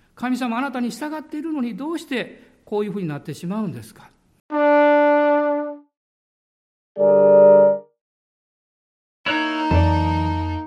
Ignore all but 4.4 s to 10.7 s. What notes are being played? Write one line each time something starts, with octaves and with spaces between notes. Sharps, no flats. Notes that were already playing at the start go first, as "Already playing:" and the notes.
D4
D3 G3 G#4 A#4 D5
A#3 D#4 E4 C#5 F#6
F2 E3 F#3 D5 A5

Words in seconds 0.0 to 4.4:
神様あなたに従っているのにどうしてこういうふうになってしまうんですか